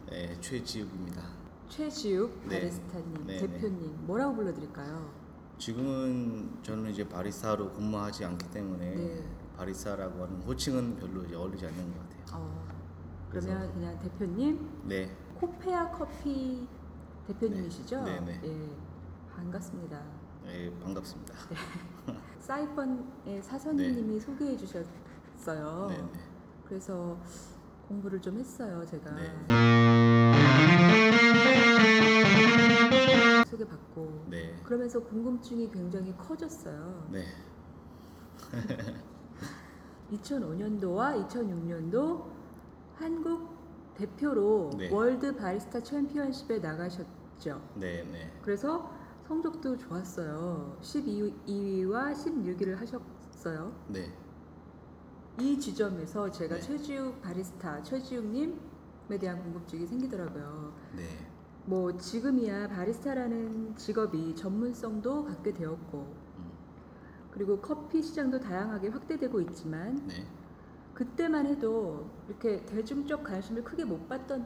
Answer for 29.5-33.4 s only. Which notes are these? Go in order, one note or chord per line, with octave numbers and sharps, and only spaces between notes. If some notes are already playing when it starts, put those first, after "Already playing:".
Already playing: A#2
D3
C3
D#3
F3
F3
A3
A#3
A#3
C4
A#3
A3
A3
G3
A3
A#3
A#3
A#3
C4
C4
A#3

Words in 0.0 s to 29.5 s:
네, 최지욱입니다. 최지욱 네. 바리스타님 네, 대표님 뭐라고 불러드릴까요? 지금은 저는 이제 바리스타로 근무하지 않기 때문에 네. 바리스타라고 하는 호칭은 별로 이제 어울리지 않는 것 같아요. 어, 그러면 그냥 대표님 네, 코페아 커피 대표님이시죠? 네, 네, 네. 예, 반갑습니다. 네, 반갑습니다. 사이펀의 사선님이 소개해 주셨어요. 네, 네, 그래서 공부를 좀 했어요. 제가 네.